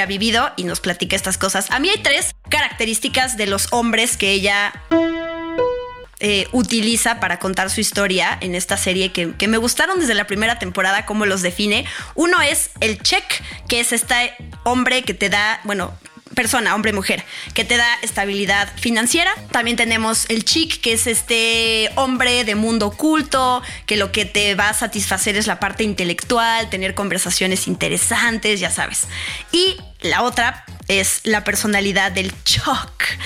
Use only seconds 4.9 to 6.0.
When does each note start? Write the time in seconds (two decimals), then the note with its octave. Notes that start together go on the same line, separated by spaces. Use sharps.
4.91 E4
5.58 B4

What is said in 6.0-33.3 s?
eh, utiliza para contar su historia en esta serie que, que, me gustaron desde la primera temporada, cómo los define. Uno es el check, que es este hombre que te da, bueno, persona, hombre, mujer, que te da estabilidad financiera. También tenemos el chic, que es este hombre de mundo oculto, que lo que te va a satisfacer es la parte intelectual, tener conversaciones interesantes, ya sabes. Y la otra es la personalidad del Chuck,